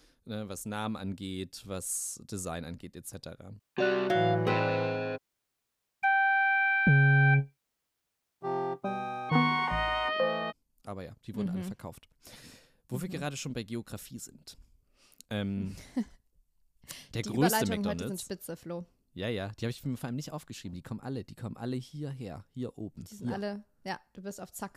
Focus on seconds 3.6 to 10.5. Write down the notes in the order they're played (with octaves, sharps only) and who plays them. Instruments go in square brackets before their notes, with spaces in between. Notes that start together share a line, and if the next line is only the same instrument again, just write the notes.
[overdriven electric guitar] C3 G3 [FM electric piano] F#4 D5 F#6
[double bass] A2 E3 [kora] F#3 [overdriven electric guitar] F5
[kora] C4 B4 [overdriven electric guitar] G#4 C5
[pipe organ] G5
[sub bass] C#3
[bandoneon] C3 F3 G4
[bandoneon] B2 G5 D#6 [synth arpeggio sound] G3
[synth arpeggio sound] D#3 B3 [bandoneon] F#5 A#5 C6 [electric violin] C#6
[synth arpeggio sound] A1 [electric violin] D#5
[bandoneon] E3 A3 [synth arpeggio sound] C5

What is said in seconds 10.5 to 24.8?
Aber ja, die wurden mhm. alle verkauft. Wo mhm. wir gerade schon bei Geografie sind. Ähm, der die größte McDonald's. Heute sind spitze, Flo. Ja, ja, die habe ich mir vor allem nicht aufgeschrieben. Die kommen alle, die kommen alle hierher, hier oben. Die sind hier. alle, ja, du bist auf Zack.